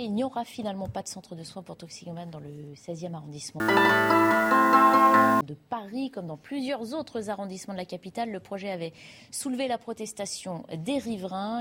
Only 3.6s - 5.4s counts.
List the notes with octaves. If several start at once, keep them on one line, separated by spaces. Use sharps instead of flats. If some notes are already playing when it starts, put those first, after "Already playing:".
Already playing: A2
G3 B5
A5
A2 B5
E4
A2
C4
C4
C4
A2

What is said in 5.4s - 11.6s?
de Paris, comme dans plusieurs autres arrondissements de la capitale. Le projet avait soulevé la protestation des riverains.